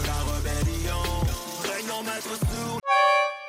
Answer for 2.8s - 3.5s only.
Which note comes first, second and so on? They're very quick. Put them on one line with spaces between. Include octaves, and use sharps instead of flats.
C#5 G5 D5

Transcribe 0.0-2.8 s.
la rébellion. Régnant maître sur